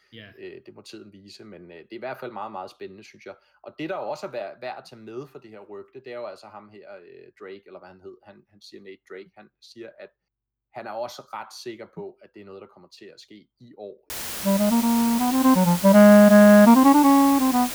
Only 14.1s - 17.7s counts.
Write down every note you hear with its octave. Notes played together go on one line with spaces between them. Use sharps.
G3
G#3
A#3
A#3
B3
C4
C4
F#3
F3
G3
G#3
G#3
A#3
C4
C#4
D4
C#4
C4
B3